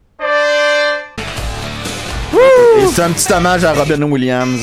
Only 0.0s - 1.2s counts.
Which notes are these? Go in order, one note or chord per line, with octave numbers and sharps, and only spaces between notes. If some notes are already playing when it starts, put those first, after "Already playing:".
D4 C5 D5